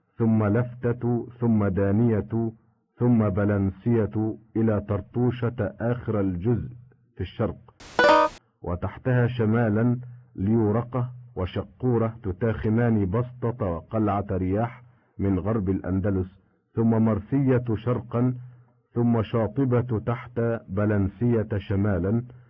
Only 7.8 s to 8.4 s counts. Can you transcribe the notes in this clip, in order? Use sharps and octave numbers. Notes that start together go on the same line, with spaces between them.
D#4 B4 D5